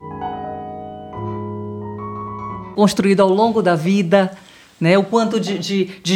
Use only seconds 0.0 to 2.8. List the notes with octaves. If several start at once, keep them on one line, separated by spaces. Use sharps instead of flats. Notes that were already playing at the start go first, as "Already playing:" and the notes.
Already playing: F#2 D#3 G#3 B5
G#5
F#5
D#5
D#5
G#2 F3 G#3 B5
A#5
C#6
C#6
B5
C#6
F#3 B5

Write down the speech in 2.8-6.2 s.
construído ao longo da vida. Né, o quanto de, de, de